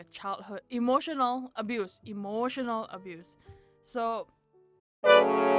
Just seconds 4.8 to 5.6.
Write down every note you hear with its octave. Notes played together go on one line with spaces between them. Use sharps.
C#3 F#3 A3 C#4 B4 D5